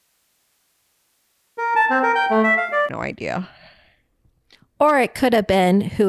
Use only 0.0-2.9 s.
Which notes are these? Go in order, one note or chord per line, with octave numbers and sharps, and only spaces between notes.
A#4
A5
C4
A#4
G5
A3
E5
F5
D5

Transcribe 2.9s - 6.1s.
no idea. Or it could have been who